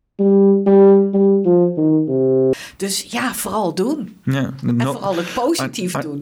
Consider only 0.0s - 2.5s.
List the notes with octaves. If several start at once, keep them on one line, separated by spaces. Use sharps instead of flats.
G3
G3
G3
F3
D#3
C3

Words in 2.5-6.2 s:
Dus ja, vooral doen. ja, En vooral het positief Ar- doen.